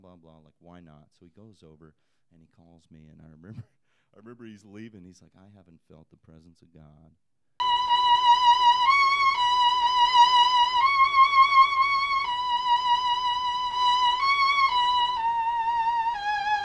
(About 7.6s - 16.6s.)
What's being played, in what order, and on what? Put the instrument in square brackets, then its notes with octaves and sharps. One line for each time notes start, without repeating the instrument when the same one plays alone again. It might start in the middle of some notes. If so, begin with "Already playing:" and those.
Already playing: [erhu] B5
B5
C#6
B5
B5
C#6
C#6
B5
B5
C#6
B5
A#5
G#5